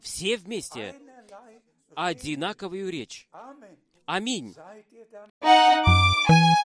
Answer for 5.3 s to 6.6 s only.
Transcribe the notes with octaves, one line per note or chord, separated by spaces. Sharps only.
D#4 F#5
F#2 D6
E3 G#5